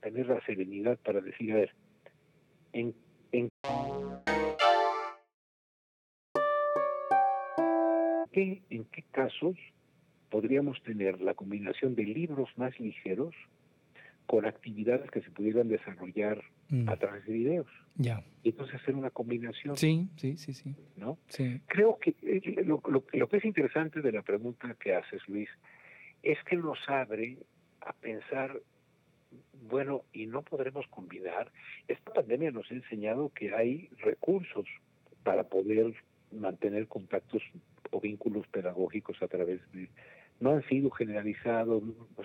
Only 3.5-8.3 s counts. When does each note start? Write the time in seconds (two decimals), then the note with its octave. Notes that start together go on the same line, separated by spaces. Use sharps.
3.64 B1 C#3
4.27 C#2 D#3 E3 D#4 C#7
4.59 F4 G4 A4 D5 F5
6.35 D5
6.76 C#5
7.11 G5
7.58 E4